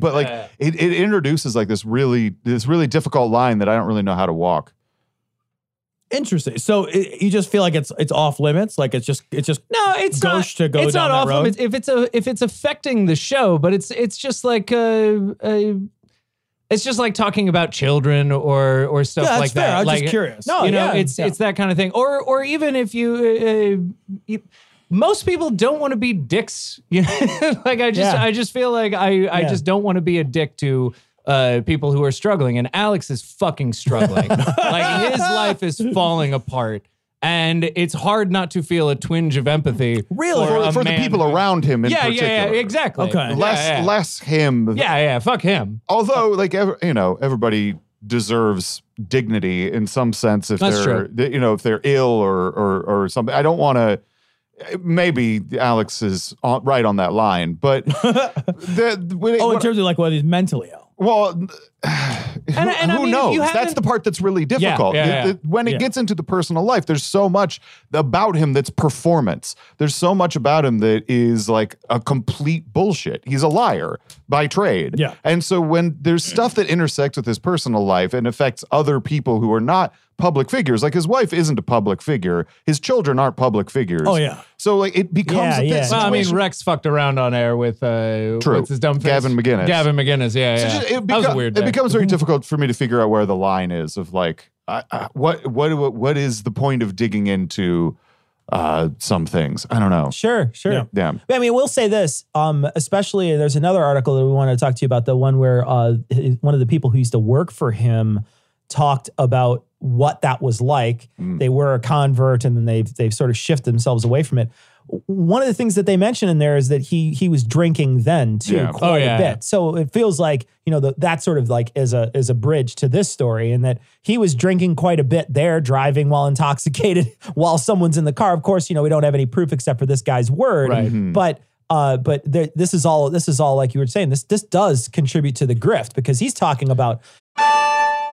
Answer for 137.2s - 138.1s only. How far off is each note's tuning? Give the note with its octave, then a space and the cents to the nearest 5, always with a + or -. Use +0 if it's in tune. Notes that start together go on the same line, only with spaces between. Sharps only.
D5 +0 A5 +0